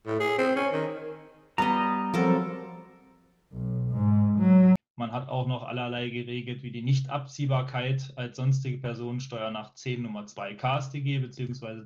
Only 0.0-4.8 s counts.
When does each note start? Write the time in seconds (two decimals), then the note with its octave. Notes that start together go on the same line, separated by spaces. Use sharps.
0.06 A2
0.20 G#4
0.38 C4
0.56 C#4
0.72 D#3
1.58 G3 B3 D#5 A#5
2.14 F3 F#3 C4 A4 A#4
3.53 B1
3.91 G#2
4.39 F#3